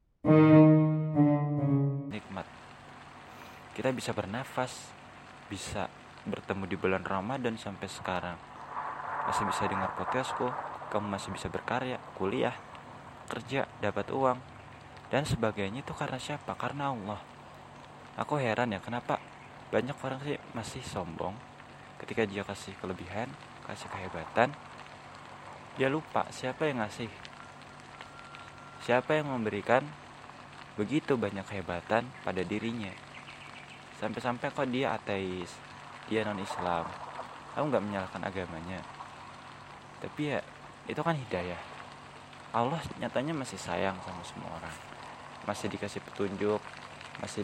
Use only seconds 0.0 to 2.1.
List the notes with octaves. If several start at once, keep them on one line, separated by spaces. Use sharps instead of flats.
D#3
D3
C#3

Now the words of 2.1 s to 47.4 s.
nikmat. Kita bisa bernafas bisa bertemu di bulan Ramadan sampai sekarang. Masih bisa dengar podcastku kamu masih bisa berkarya kuliah kerja dapat uang dan sebagainya itu karena siapa? Karena Allah. Aku heran ya kenapa banyak orang sih masih sombong? Ketika dia kasih kelebihan kasih kehebatan dia lupa siapa yang ngasih. Siapa yang memberikan begitu banyak kehebatan pada dirinya? Sampai-sampai kok dia ateis dia non Islam aku nggak menyalahkan agamanya. Tapi ya itu kan hidayah. Allah nyatanya masih sayang sama semua orang. Masih dikasih petunjuk masih